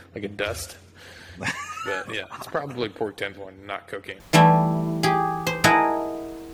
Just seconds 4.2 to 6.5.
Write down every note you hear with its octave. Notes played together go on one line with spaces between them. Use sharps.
E3 G3 A3 E4
G4 G#4
C5
E4 G#4 A#4 D#5 F#5 A5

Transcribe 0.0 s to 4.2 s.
like a dust. But yeah, it's probably pork tenderloin, not cocaine.